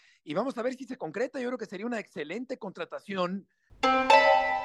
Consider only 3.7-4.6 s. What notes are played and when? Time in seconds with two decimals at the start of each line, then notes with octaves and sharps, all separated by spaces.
3.83 C4
4.10 C#5 D#5 A5 B5
4.25 G5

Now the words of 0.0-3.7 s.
Y vamos a ver si se concreta. Yo creo que sería una excelente contratación,